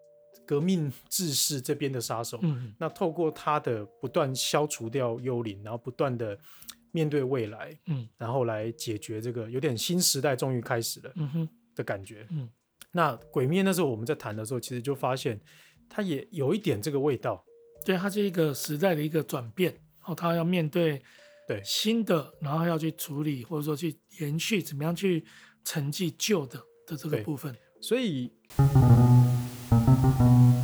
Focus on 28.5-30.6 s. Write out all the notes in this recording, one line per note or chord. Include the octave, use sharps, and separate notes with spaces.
C#3
C3
B2
A#2
B2
A#2
C3
C3
B2